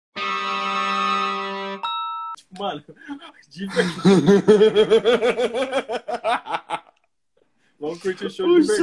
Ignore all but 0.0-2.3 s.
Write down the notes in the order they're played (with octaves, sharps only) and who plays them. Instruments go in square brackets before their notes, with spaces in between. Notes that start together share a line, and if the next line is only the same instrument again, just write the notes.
[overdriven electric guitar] G3 [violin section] C#6 E6 [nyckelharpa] D#6
[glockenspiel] A#5 E6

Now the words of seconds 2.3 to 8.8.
Tipo, mano. Vamos curtir o show o de verdade.